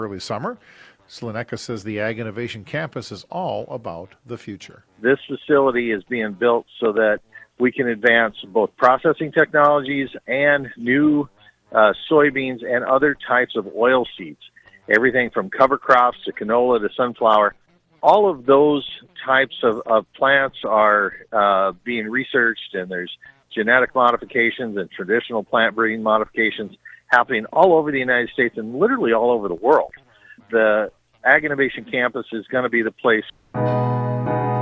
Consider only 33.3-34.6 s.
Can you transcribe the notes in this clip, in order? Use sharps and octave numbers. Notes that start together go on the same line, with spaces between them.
B2 G#3 B3 D#4
B2 G#3 B3 D#4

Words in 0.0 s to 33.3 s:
early summer. Slunecka says the Ag Innovation Campus is all about the future. This facility is being built so that we can advance both processing technologies and new uh, soybeans and other types of oil seeds. Everything from cover crops to canola to sunflower all of those types of, of plants are uh, being researched, and there's genetic modifications and traditional plant breeding modifications happening all over the United States and literally all over the world. The Ag Innovation Campus is going to be the place